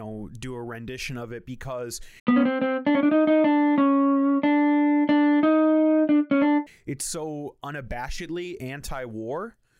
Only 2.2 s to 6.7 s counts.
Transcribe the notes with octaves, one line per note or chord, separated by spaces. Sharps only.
B3
C#4
C4
C4
D4
C#4
D4
D#4
D#4
D4
C#4
D4
D4
D#4
D4
C#4
D4